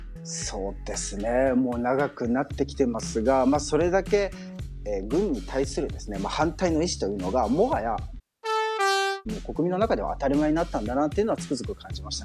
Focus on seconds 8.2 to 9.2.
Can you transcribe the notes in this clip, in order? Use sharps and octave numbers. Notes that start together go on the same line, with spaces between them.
A4
G4